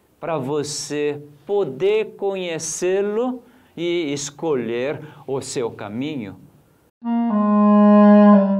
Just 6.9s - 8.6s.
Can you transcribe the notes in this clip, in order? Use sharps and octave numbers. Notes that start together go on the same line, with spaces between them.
A#3
G#3
G3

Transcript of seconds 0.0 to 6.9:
para você poder conhecê-lo e escolher o seu caminho